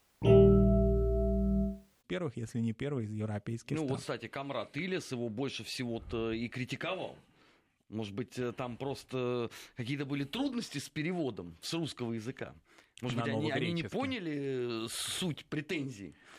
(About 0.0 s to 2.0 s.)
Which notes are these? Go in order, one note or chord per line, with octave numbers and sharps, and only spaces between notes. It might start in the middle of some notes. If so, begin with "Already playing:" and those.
A#1 D#3 G3 E5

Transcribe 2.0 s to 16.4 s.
первых, если не первой из европейских ну, стран. Ну вот, кстати, Камрад Илес его больше всего-то и критиковал. Может быть, э, там просто какие-то были трудности с переводом с русского языка. Может быть, они, они не поняли э, суть претензий.